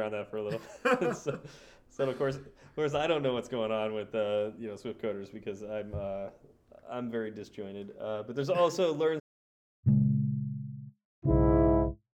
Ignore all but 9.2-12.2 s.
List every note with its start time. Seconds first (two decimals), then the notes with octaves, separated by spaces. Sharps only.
9.86 A#2 C#3 G#3
11.25 B1 G#2 C#3 E4